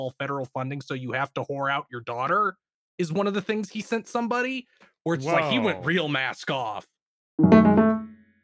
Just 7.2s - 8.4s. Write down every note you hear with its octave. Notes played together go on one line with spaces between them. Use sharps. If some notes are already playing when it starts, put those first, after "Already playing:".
F#2 D#3
A3
G#3
A3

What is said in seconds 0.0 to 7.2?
all federal funding, so you have to whore out your daughter. Is one of the things he sent somebody where it's like he went real mask off.